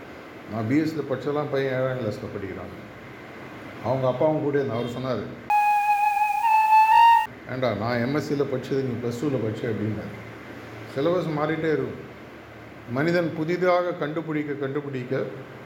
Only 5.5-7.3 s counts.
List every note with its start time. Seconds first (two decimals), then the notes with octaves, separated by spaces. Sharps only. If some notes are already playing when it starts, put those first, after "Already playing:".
Already playing: G#5
6.42 A#5
6.48 A5
6.70 A5
6.92 A#5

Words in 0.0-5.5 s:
நான் பிஎஸ்சியில் படித்ததெல்லாம் பையன் ஏழாம் கிளாஸில் படிக்கிறான். அவங்க அப்பாவும் கூட இருந்தார் அவர் சொன்னார்